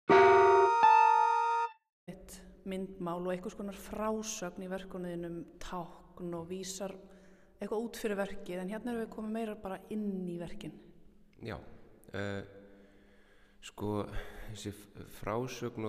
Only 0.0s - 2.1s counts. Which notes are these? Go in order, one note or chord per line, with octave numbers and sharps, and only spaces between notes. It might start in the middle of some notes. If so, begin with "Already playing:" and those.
F#4 G4 A#4 F5 D#6
A5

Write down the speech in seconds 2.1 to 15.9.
mitt myndmál og einhvers konar frásögn í verkunin um tákn og vísar eitthvað út fyrir verkið, en hérna erum við komið meira bara inn í verkin. Já, uh, sko þessi frásögn